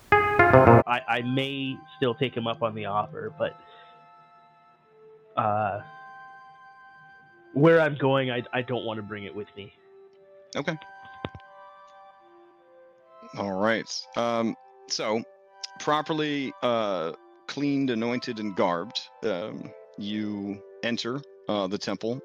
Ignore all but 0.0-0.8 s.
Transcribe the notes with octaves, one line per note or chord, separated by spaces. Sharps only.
G#4
F4
C3
A#2